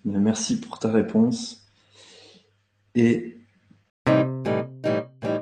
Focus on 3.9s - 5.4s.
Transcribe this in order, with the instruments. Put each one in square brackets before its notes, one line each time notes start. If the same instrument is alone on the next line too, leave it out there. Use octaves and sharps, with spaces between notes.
[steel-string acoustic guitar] A2 E3 G3 D#4 [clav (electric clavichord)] C3
[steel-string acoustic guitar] A2 E3 G3 D#4
A2 E3 G3 D#4
A2 E3 G3 D#4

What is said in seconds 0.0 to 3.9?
Merci pour ta réponse. Et